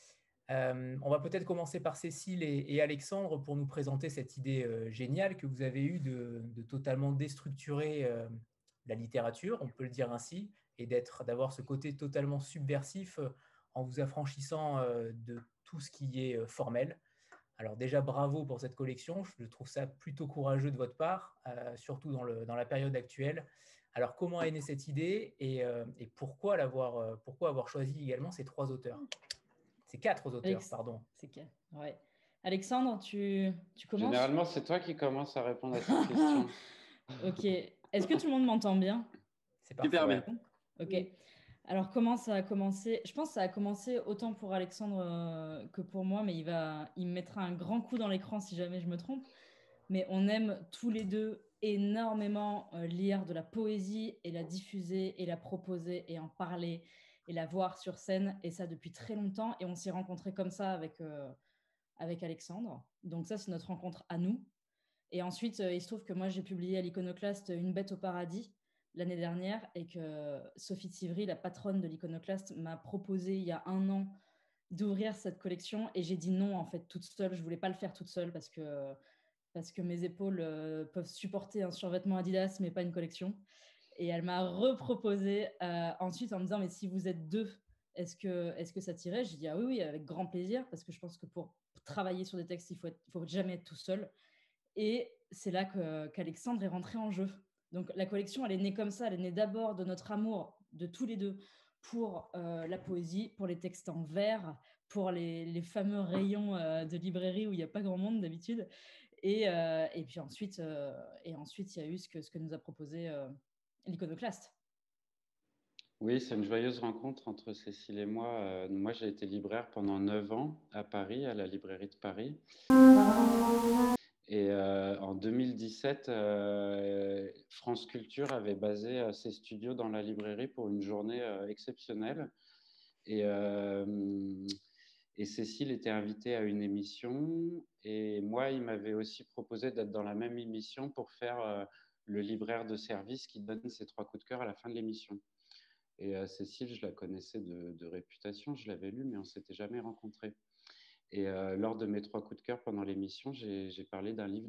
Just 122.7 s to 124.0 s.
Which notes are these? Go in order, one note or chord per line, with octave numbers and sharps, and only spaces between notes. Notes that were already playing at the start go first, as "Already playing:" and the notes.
Already playing: C4
G#3
A3
A#3
A#3
A#3
B3